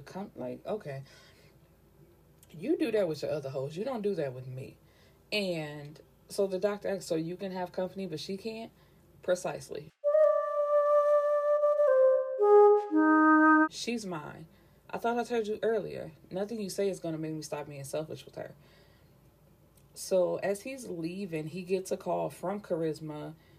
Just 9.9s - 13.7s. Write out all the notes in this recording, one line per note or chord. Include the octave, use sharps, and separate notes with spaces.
D5
D#5
D5
D5
D5
C5
G#4
D#4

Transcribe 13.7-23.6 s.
She's mine. I thought I told you earlier. Nothing you say is going to make me stop being selfish with her. So as he's leaving, he gets a call from Charisma,